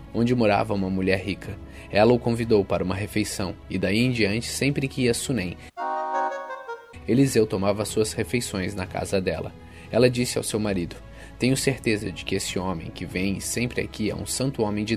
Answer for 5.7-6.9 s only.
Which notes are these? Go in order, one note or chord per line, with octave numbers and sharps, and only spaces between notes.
C4 D#4 F#4 F5
D#5
C#5
C#5
C5
A#4